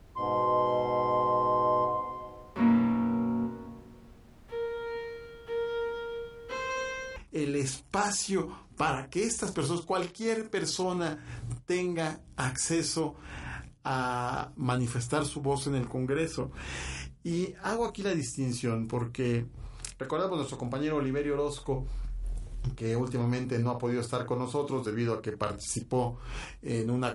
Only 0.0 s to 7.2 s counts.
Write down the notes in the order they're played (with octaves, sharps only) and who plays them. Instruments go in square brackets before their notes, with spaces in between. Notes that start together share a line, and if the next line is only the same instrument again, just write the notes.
[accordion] G#2 B2 C6
[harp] F#2 B2 A#3 D#4
[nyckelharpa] A#4
A#4
C5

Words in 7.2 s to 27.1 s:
el espacio para que estas personas, cualquier persona tenga acceso a manifestar su voz en el Congreso. Y hago aquí la distinción porque recordamos nuestro compañero Oliverio Orozco que últimamente no ha podido estar con nosotros debido a que participó en una